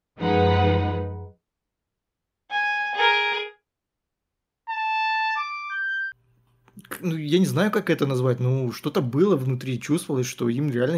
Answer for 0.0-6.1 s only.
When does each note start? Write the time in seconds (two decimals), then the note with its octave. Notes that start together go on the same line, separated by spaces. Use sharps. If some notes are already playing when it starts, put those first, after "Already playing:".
0.17 F#2 F3 G#3 D#4 B4 F#5
2.50 G#5
2.94 G#4 A#4
4.70 A5
5.36 D6
5.71 G6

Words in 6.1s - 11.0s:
ну, я не знаю, как это назвать, ну, что-то было внутри, чувствовалось, что им реально